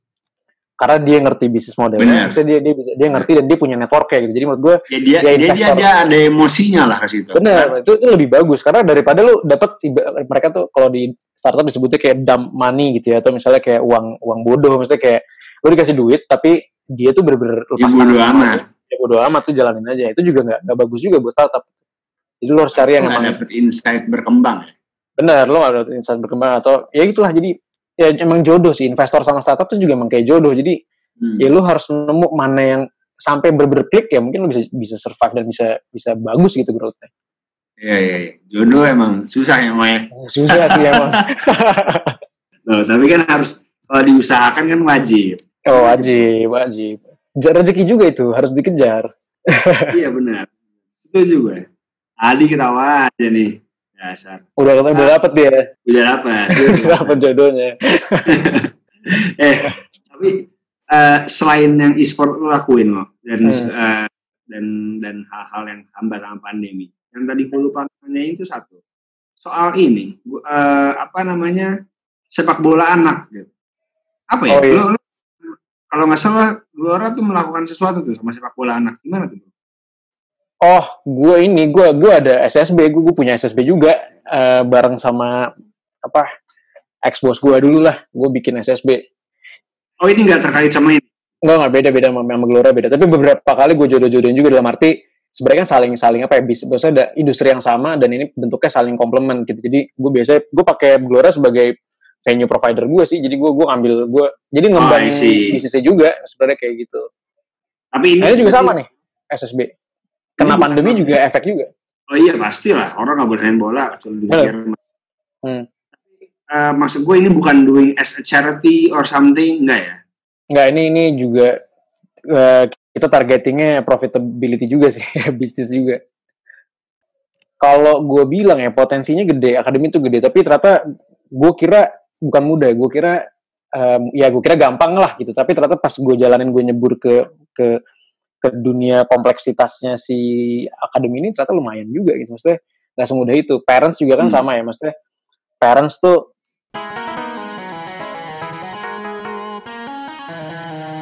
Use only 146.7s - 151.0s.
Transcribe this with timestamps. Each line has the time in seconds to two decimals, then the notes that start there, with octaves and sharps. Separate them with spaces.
146.75 G#3 E4 G#4
146.96 A#3 F#4 A#4
147.08 E4
147.17 A#3 B3 D#4
147.37 G#3
147.58 F#3
147.72 E3
147.87 F#3
148.00 G#3 C#4 E4
148.14 E3
148.28 D#3
148.42 E3 E4 G#4
148.53 E3
148.63 F#3
148.73 G#3
148.83 F#4 A#4
149.04 E4 G#4
149.25 F#4 A#4
149.66 A#3
149.87 C#4
150.08 D#4
150.19 C#4
150.28 E3
150.39 D#3
150.49 E3
150.71 D#3